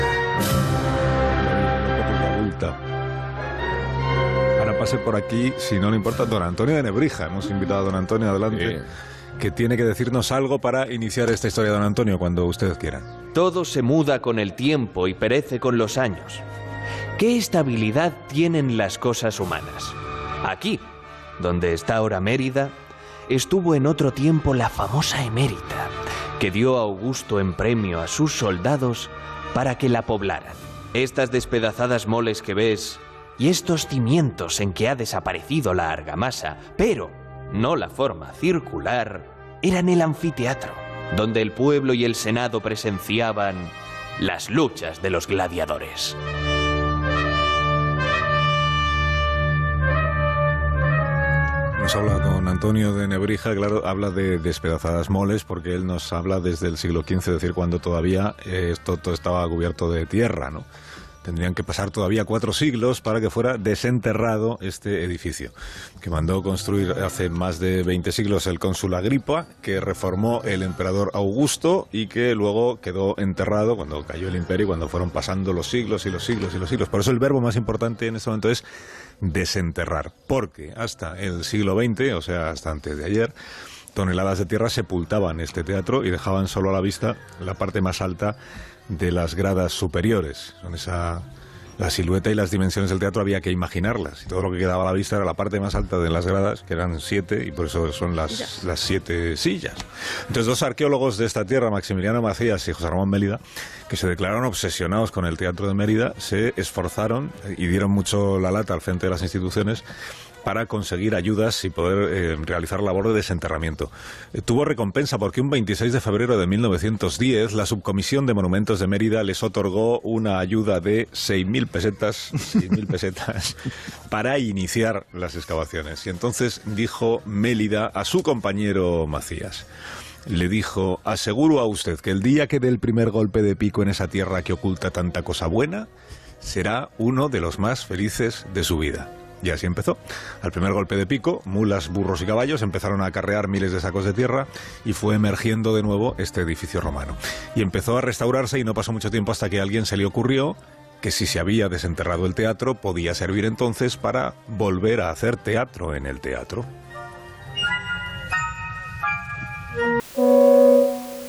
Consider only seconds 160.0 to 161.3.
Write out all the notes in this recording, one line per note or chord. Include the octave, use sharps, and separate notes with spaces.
B3 C5 C#5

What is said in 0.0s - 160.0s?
Pase por aquí, si no le importa, don Antonio de Nebrija. Hemos invitado a don Antonio adelante, que tiene que decirnos algo para iniciar esta historia, don Antonio, cuando usted quiera. Todo se muda con el tiempo y perece con los años. ¿Qué estabilidad tienen las cosas humanas? Aquí, donde está ahora Mérida, estuvo en otro tiempo la famosa emérita, que dio a Augusto en premio a sus soldados para que la poblaran. Estas despedazadas moles que ves y estos cimientos en que ha desaparecido la argamasa, pero no la forma circular, eran el anfiteatro, donde el pueblo y el Senado presenciaban las luchas de los gladiadores. Nos habla don Antonio de Nebrija, claro, habla de despedazadas moles, porque él nos habla desde el siglo XV, es decir, cuando todavía eh, esto todo estaba cubierto de tierra, ¿no? Tendrían que pasar todavía cuatro siglos para que fuera desenterrado este edificio, que mandó construir hace más de 20 siglos el cónsul Agripa, que reformó el emperador Augusto y que luego quedó enterrado cuando cayó el imperio y cuando fueron pasando los siglos y los siglos y los siglos. Por eso el verbo más importante en este momento es desenterrar, porque hasta el siglo XX, o sea, hasta antes de ayer, toneladas de tierra sepultaban este teatro y dejaban solo a la vista la parte más alta de las gradas superiores. Son esa la silueta y las dimensiones del teatro había que imaginarlas y todo lo que quedaba a la vista era la parte más alta de las gradas, que eran siete y por eso son las, las siete sillas. Entonces dos arqueólogos de esta tierra, Maximiliano Macías y José Ramón Mélida, que se declararon obsesionados con el teatro de Mérida, se esforzaron y dieron mucho la lata al frente de las instituciones para conseguir ayudas y poder eh, realizar labor de desenterramiento. Eh, tuvo recompensa porque un 26 de febrero de 1910 la Subcomisión de Monumentos de Mérida les otorgó una ayuda de 6.000 pesetas, 6.000 pesetas para iniciar las excavaciones. Y entonces dijo Mélida a su compañero Macías, le dijo, aseguro a usted que el día que dé el primer golpe de pico en esa tierra que oculta tanta cosa buena, será uno de los más felices de su vida. Y así empezó. Al primer golpe de pico, mulas, burros y caballos empezaron a acarrear miles de sacos de tierra y fue emergiendo de nuevo este edificio romano. Y empezó a restaurarse y no pasó mucho tiempo hasta que a alguien se le ocurrió que si se había desenterrado el teatro podía servir entonces para volver a hacer teatro en el teatro.